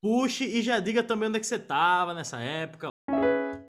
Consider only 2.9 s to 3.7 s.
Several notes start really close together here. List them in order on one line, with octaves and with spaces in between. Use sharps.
C#4 E5 G#4 B4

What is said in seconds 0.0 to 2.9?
Puxe e já diga também onde é que você tava nessa época.